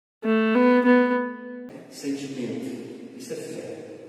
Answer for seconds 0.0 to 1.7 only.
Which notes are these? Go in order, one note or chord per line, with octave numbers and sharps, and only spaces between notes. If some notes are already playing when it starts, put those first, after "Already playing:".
A3
B3
B3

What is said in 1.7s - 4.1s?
sentimento, isso é fé.